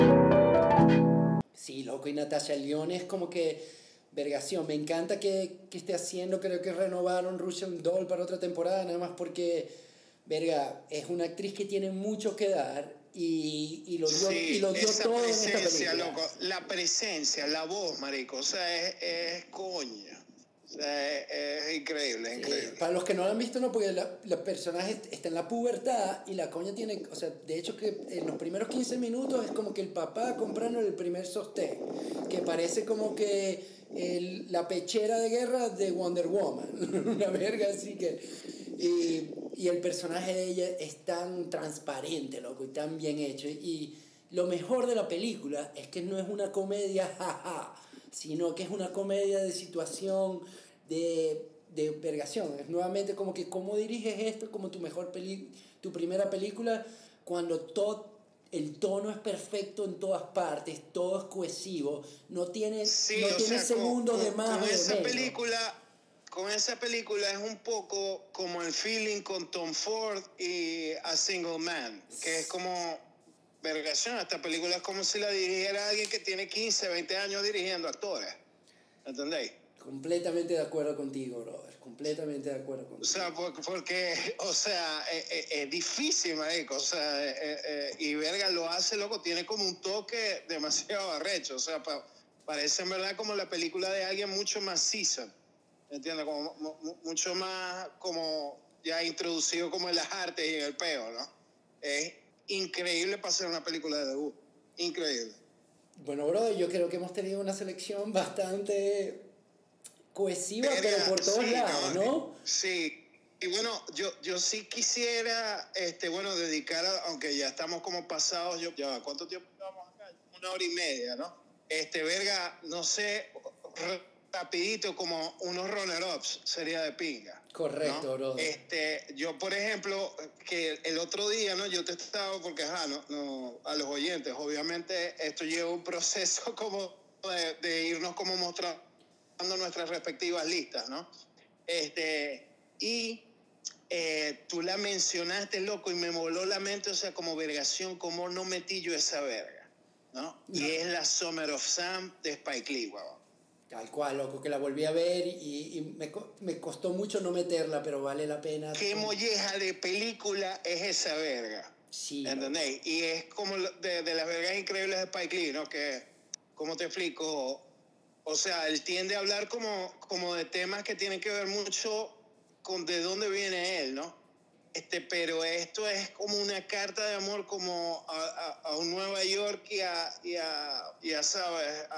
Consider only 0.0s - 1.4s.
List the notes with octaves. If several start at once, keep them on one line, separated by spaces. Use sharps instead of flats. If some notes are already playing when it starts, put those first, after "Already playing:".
Already playing: E2 C3 E3 G3 A#3 B4
C#5
D5
E5
A5
C3 E3 A3 G#5